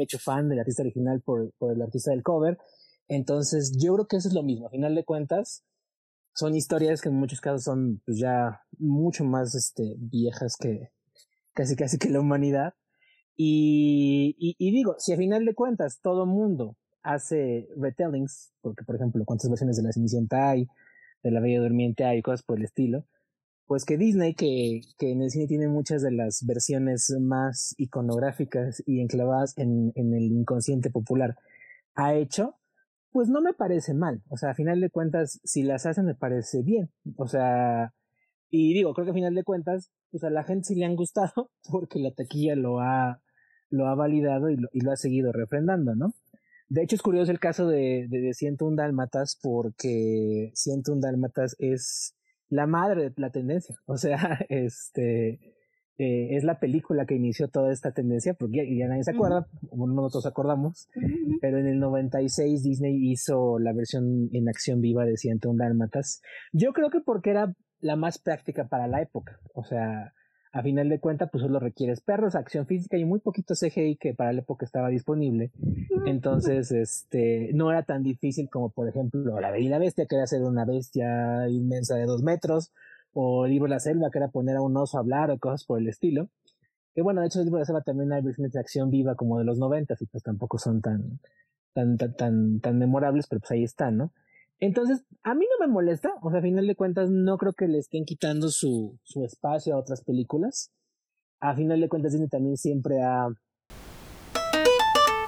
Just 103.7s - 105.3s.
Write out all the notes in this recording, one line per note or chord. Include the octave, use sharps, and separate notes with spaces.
E5
D#4
B4
A5
D5
A4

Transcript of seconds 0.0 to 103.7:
he hecho fan del artista original por, por el artista del cover. Entonces yo creo que eso es lo mismo. A final de cuentas, son historias que en muchos casos son pues, ya mucho más este, viejas que casi casi que la humanidad. Y, y, digo, si a final de cuentas todo mundo hace retellings, porque por ejemplo, cuántas versiones de la Cenicienta hay, de la Bella Durmiente hay, cosas por el estilo, pues que Disney, que, que en el cine tiene muchas de las versiones más iconográficas y enclavadas en, en el inconsciente popular, ha hecho, pues no me parece mal. O sea, a final de cuentas, si las hacen me parece bien. O sea, y digo, creo que a final de cuentas, pues a la gente sí le han gustado porque la taquilla lo ha, lo ha validado y lo, y lo ha seguido refrendando, ¿no? De hecho, es curioso el caso de, de, de 101 Dálmatas porque 101 Dálmatas es la madre de la tendencia. O sea, este, eh, es la película que inició toda esta tendencia, porque ya, nadie se acuerda, como nosotros acordamos, pero en el 96 Disney hizo la versión en acción viva de 101 Dálmatas. Yo creo que porque era la más práctica para la época. O sea, a final de cuentas, pues solo requieres perros, acción física y muy poquito CGI que para la época estaba disponible. Entonces, este, no era tan difícil como, por ejemplo, La Bella y la Bestia, que era hacer una bestia inmensa de dos metros, o el libro de la selva, que era poner a un oso a hablar, o cosas por el estilo. Que bueno, de hecho, el libro de la selva también hay versiones de acción viva como de los noventas, y pues tampoco son tan, tan, tan, tan, tan memorables, pero pues ahí están, ¿no? Entonces, a mí no me molesta, o sea, a final de cuentas no creo que le estén quitando su, su espacio a otras películas. A final de cuentas Disney también siempre ha,